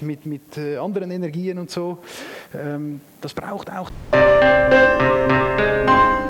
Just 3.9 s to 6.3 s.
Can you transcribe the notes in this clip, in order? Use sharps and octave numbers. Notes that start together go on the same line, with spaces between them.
C3 D5
C4
C4 C5
C3
C3
G#3
C4 C6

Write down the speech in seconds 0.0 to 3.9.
mit, mit äh, anderen Energien und so. Ähm, das braucht auch